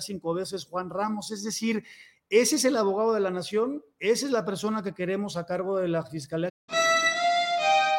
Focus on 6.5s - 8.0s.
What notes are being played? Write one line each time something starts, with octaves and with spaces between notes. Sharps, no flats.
E5 B6
F5
D#5 G5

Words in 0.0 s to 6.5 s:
cinco veces Juan Ramos. Es decir, ese es el abogado de la nación, esa es la persona que queremos a cargo de la Fiscalía